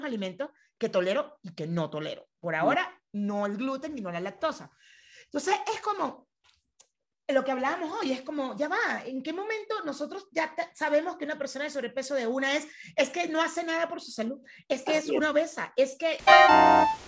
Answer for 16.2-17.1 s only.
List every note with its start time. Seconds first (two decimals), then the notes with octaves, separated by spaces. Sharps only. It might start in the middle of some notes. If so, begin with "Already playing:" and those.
16.28 F4 F#4 D#5 F5 G5
16.49 F#2 D#4 A5